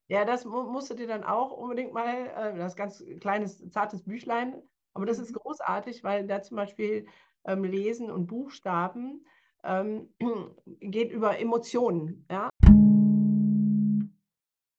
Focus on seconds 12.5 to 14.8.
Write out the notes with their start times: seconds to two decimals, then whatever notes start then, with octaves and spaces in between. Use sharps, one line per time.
12.63 D3 G#3